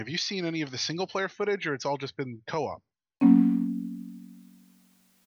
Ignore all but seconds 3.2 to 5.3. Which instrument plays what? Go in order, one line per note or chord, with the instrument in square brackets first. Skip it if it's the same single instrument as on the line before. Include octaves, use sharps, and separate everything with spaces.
[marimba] F#3 A#3 B3 C#4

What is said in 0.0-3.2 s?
Have you seen any of the single player footage, or it's all just been co-op?